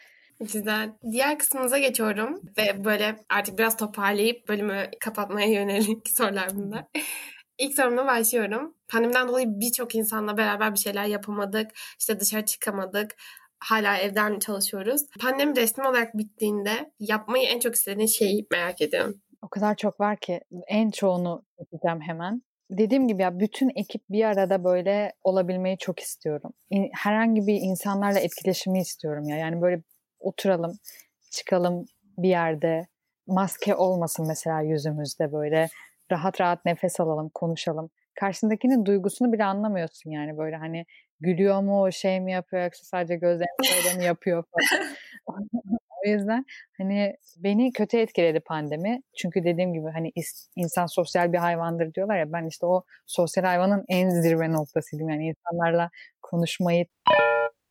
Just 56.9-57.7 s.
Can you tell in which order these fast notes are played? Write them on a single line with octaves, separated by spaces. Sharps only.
B5 D#5 D5 G#5 A#4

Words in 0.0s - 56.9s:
Güzel. Diğer kısmımıza geçiyorum ve böyle artık biraz toparlayıp bölümü kapatmaya yönelik sorular bunlar. İlk sorumla başlıyorum. Pandemiden dolayı birçok insanla beraber bir şeyler yapamadık. İşte dışarı çıkamadık hala evden çalışıyoruz. Pandemi resmi olarak bittiğinde yapmayı en çok istediğin şeyi merak ediyorum. O kadar çok var ki en çoğunu yapacağım hemen. Dediğim gibi ya bütün ekip bir arada böyle olabilmeyi çok istiyorum. Herhangi bir insanlarla etkileşimi istiyorum ya. Yani böyle oturalım, çıkalım bir yerde. Maske olmasın mesela yüzümüzde böyle. Rahat rahat nefes alalım, konuşalım. Karşındakinin duygusunu bile anlamıyorsun yani böyle hani gülüyor mu, şey mi yapıyor yoksa sadece gözlerini mi yapıyor falan. o yüzden hani beni kötü etkiledi pandemi. Çünkü dediğim gibi hani insan sosyal bir hayvandır diyorlar ya ben işte o sosyal hayvanın en zirve noktasıydım. Yani insanlarla konuşmayı,